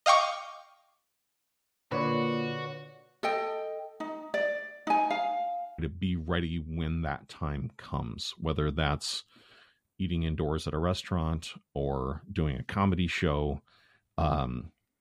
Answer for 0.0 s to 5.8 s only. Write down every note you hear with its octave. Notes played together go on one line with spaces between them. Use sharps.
D#5 F5 G5 C#6 D6
A#2 D3 F#4 B4 C#5 D5
A4 D#5 G5
D#4
D5
D#4 G#5
F5